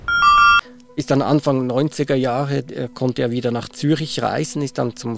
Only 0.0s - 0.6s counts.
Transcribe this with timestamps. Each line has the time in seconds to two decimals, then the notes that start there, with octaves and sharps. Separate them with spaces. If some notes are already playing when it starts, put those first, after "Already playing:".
0.08 F6
0.22 D6
0.38 F6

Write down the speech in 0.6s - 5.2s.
Ist dann Anfang 90er Jahre, äh, konnte er wieder nach Zürich reisen, ist dann zum